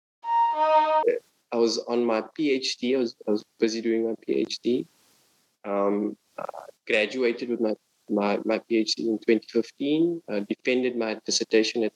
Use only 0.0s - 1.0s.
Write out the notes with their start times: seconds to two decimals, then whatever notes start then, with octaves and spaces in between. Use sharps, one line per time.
0.24 A#5
0.55 D#4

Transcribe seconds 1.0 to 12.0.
I was on my PhD. I was, I was busy doing my PhD. Um, graduated with my, my, my PhD in 2015. Uh, defended my dissertation at